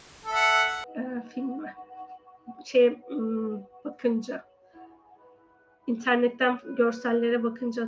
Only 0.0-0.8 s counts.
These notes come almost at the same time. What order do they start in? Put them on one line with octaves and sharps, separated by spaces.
A4 E5 F#5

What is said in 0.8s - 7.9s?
e, filmi. Şey bakınca internetten görsellere bakınca